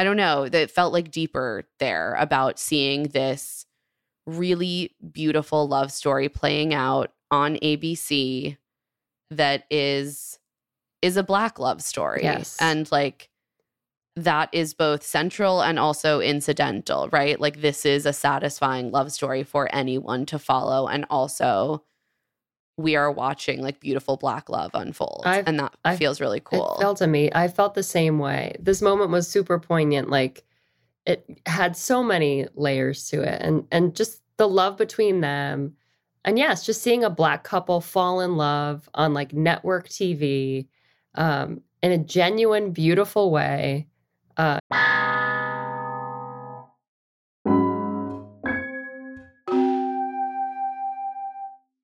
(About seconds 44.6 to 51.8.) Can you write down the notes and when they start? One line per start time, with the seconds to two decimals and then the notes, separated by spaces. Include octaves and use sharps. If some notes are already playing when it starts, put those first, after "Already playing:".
44.71 C3 G#3 B3
47.45 G#2 F#3 C#4 B5
48.44 C4 G#6 C#7
49.48 C4 F#4 G5